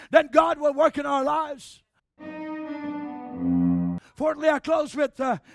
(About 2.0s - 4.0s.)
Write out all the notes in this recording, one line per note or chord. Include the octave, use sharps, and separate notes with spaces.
D#4
D4
B3
F2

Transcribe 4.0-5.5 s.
Fourthly, I close with uh,